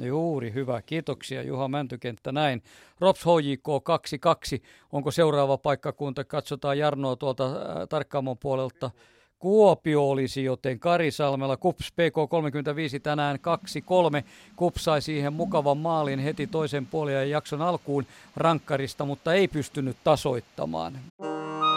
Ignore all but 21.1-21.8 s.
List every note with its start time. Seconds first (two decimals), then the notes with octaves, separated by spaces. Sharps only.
21.21 D#3 G3
21.61 D#6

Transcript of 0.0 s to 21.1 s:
Juuri, hyvä. Kiitoksia Juha Mäntykenttä. Näin. Rops HJK 22. Onko seuraava paikkakunta? Katsotaan Jarnoa tuolta äh, Tarkkaamon puolelta. Kuopio olisi, joten Karisalmella Kups PK35 tänään 2-3. Kups sai siihen mukavan maalin heti toisen puolen ja jakson alkuun rankkarista, mutta ei pystynyt tasoittamaan.